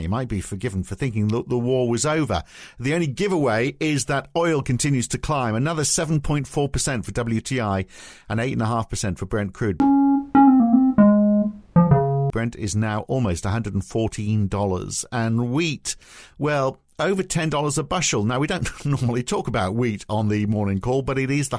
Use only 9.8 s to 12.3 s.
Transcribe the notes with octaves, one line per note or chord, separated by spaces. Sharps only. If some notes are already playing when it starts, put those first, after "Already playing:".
Already playing: C#4
C#4
C4
A#3
C4
G#3
F3
C#3